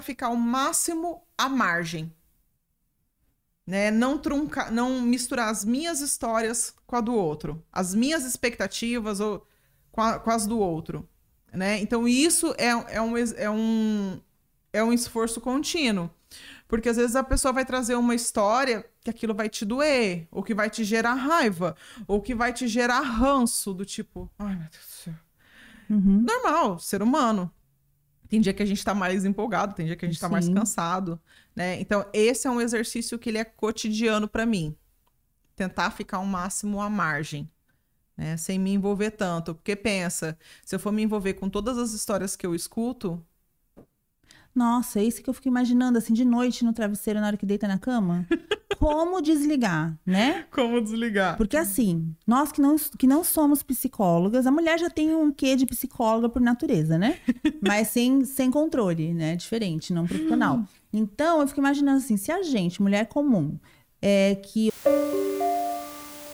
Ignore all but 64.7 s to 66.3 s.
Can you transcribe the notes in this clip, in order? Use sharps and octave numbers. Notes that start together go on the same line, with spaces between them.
D4 C#5
G4
F5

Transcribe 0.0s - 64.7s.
ficar o máximo à margem. né? Não truncar, não misturar as minhas histórias com a do outro, as minhas expectativas ou com, a, com as do outro, né? Então isso é, é, um, é, um, é um esforço contínuo. Porque às vezes a pessoa vai trazer uma história que aquilo vai te doer, ou que vai te gerar raiva, ou que vai te gerar ranço, do tipo, ai meu Deus do céu. Uhum. Normal, ser humano. Tem dia que a gente tá mais empolgado, tem dia que a gente Sim. tá mais cansado, né? Então, esse é um exercício que ele é cotidiano para mim. Tentar ficar ao máximo à margem, né? Sem me envolver tanto. Porque pensa, se eu for me envolver com todas as histórias que eu escuto, nossa, é isso que eu fico imaginando, assim, de noite no travesseiro, na hora que deita na cama. Como desligar, né? Como desligar. Porque assim, nós que não, que não somos psicólogas, a mulher já tem um quê de psicóloga por natureza, né? Mas sem, sem controle, né? Diferente, não profissional. Então, eu fico imaginando assim, se a gente, mulher comum, é, que